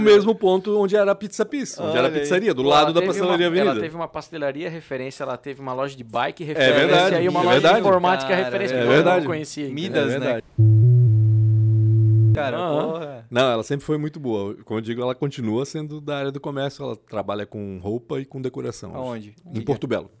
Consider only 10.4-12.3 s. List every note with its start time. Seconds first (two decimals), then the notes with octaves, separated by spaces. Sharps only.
10.58 A2
10.83 B2
11.07 A2